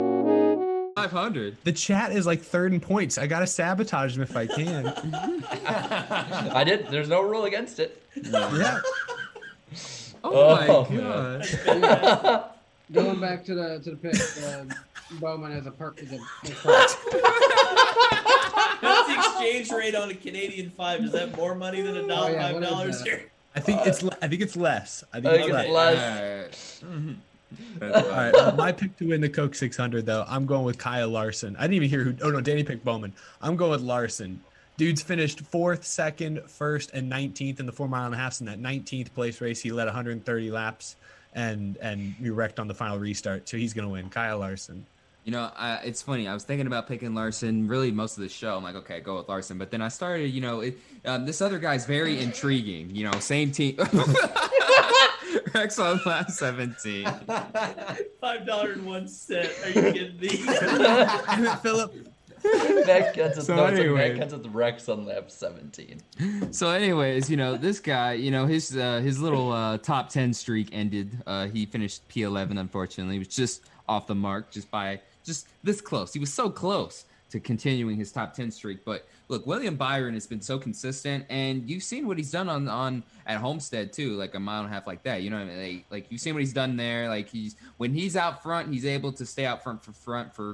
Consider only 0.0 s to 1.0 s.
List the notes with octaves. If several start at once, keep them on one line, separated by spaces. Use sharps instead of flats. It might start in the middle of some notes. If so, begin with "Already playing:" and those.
Already playing: A#2 A#3 C#4 F#4
D#4 G#4
F#4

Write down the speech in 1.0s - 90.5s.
500. The chat is like third in points. I gotta sabotage him if I can. I did. There's no rule against it. yeah. Oh, Oh, my man. god. Going back to the to the pick, uh, Bowman as a per is a, is a That's the exchange rate on a Canadian five. Is that more money than a dollar Oh, yeah, five dollars here? I think it's le- I think it's less. I think I it's less. less. Alright. All right, uh, my pick to win the Coke 600 though, I'm going with Kyle Larson. I didn't even hear who. Oh no, Danny picked Bowman. I'm going with Larson. Dude's finished fourth, second, first, and 19th in the four mile and a half. In that 19th place race, he led 130 laps, and and we wrecked on the final restart. So he's gonna win. Kyle Larson. You know, I, it's funny. I was thinking about picking Larson really most of the show. I'm like, okay, go with Larson. But then I started, you know, it, um, this other guy's very intriguing. You know, same team. Rex on lap 17. Five dollar and one cent. Are you kidding me? Philip. Matt gets it. So no, it's anyway. Matt gets it the Rex on lap 17. So, anyways, you know, this guy, you know, his uh, his little uh, top 10 streak ended. Uh, he finished P11, unfortunately. He was just off the mark, just by just this close. He was so close to continuing his top 10 streak. But look, William Byron has been so consistent, and you've seen what he's done on on at Homestead too, like a mile and a half like that. You know, what I mean? like, like you've seen what he's done there. Like he's when he's out front, he's able to stay out front for front for